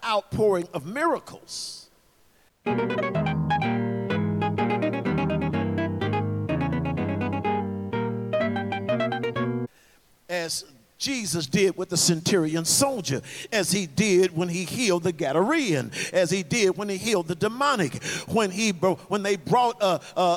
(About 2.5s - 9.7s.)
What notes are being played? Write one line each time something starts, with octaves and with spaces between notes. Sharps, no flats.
B2 G3 A#3 G#4
A#4
B4
D#5
C#5
E2 D#3 G#3 E5
G5
G#5
A#2 G3 A#3 G5
G#2 E3 G#3 B4
G#4
A#2 G3 A#3 G#4
G#4
D#4
C#4
E2 D#3 G3 B3
C#4
D#4
C#4
G2 E3 A#3 C#4
E4
G#2 D#3 A#3 G4
G#4
E2 C#3 E3 D#4
C#4
B3
C#4
G2 E3 G#3 B3
C#4
B3
C#4
G2 G3 A#3 G#4
A#2 G3 A#3 A#4
D#5
G#2 G3 A#3 E5
G5
G5
B2 A#3 D#5
E5
G5
A#4
B2 A#3 C#5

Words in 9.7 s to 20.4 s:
as Jesus did with the centurion soldier, as he did when he healed the Gadarean, as he did when he healed the demonic, when he when they brought uh, uh,